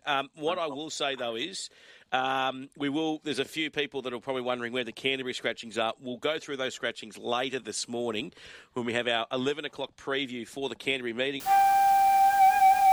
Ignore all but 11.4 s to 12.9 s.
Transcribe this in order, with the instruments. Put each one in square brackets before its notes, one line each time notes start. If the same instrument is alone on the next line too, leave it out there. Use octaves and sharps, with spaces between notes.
[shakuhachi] G5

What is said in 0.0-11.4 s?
Um, what I will say though is, um, we will. There's a few people that are probably wondering where the Canterbury scratchings are. We'll go through those scratchings later this morning when we have our 11 o'clock preview for the Canterbury meeting.